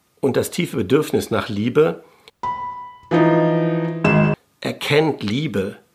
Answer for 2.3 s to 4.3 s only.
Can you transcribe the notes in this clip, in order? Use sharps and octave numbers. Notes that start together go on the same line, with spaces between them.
B5
E3 F3 D#4
G#1 G#3 E7